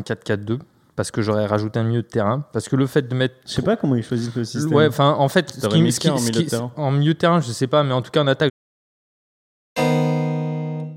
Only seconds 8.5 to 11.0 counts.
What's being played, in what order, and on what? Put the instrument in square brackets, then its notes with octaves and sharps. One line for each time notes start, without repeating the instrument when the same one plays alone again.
[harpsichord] D#3 B3 C5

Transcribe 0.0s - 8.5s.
4-4-2 parce que j'aurais rajouté un milieu de terrain. Parce que le fait de mettre Je sais pas comment ils choisissent le système. Ouais, enfin, en fait, ce T'aurais qui- mis ce qui qui- en ce milieu de qui- terrain en milieu de terrain, je sais pas, mais en tout cas en attaque,